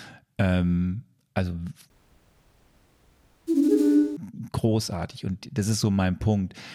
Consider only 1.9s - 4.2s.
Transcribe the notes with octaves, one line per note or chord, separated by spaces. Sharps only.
E4
C#4
D4
G#4
D4